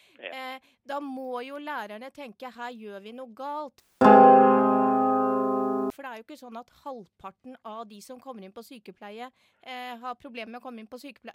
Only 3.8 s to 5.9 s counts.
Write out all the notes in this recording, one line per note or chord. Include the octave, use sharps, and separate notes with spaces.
C3 G#3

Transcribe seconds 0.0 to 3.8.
Ja. Eh, da må jo lærerne tenke her gjør vi noe galt.